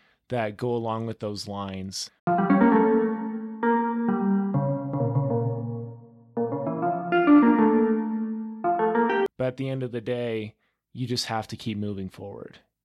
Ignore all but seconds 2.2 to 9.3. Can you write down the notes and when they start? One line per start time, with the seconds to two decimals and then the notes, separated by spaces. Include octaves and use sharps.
2.27 F3
2.38 G3
2.50 C#4
2.61 A#3
2.72 A3
3.63 A#3
4.08 G3
4.54 C#3
4.93 C#3
5.00 A#2
5.15 C#3
5.30 A#2
6.37 A#2
6.52 C#3
6.67 E3
6.82 F3
7.12 F4
7.27 D4
7.43 A#3
7.59 A3
8.64 F3
8.79 A3
8.95 A#3
9.10 G4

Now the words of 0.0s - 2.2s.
that go along with those lines.